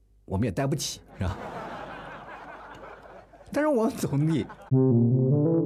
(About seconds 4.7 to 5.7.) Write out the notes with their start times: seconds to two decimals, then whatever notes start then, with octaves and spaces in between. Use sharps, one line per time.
4.71 C3
4.91 A#2
5.11 C3
5.30 D3
5.45 E3